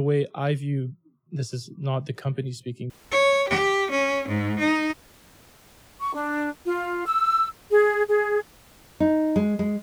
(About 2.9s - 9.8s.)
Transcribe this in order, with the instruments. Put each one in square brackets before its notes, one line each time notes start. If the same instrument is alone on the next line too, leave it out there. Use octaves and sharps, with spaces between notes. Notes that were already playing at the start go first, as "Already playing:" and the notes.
[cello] C#5
G4
C#4
G#2
D#4
[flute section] C#6
D4
F4
E6
G#4
G#4
[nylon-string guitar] D#4
G#3
G#3